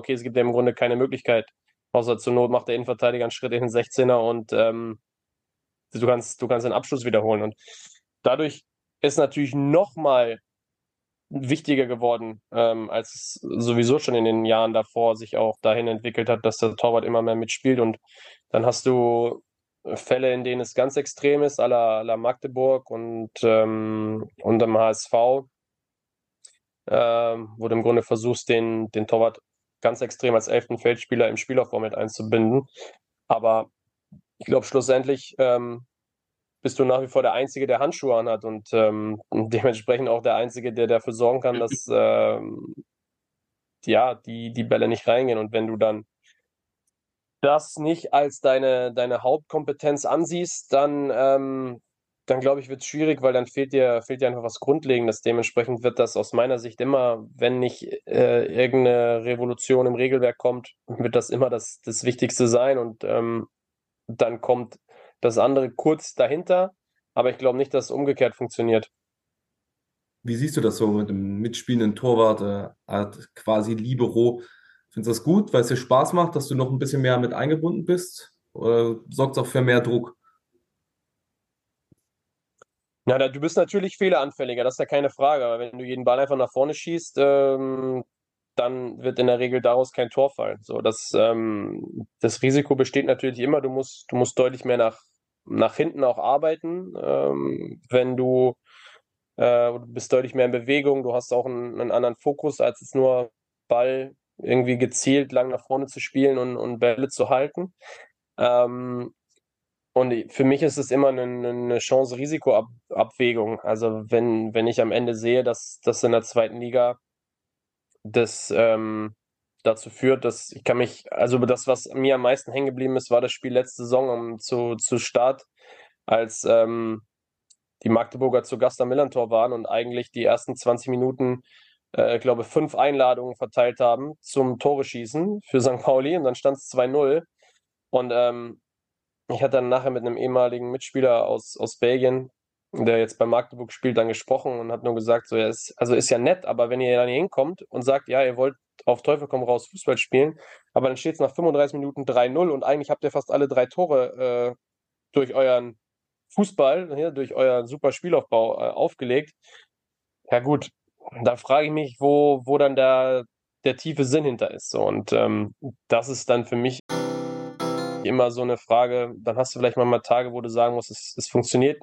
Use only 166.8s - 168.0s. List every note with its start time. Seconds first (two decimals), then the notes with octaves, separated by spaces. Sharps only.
166.90 C3 E3 G3 D4
167.60 C3 E3 G3 E4
167.78 F4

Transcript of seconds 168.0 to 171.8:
immer so eine Frage, dann hast du vielleicht mal Tage, wo du sagen musst, es, es funktioniert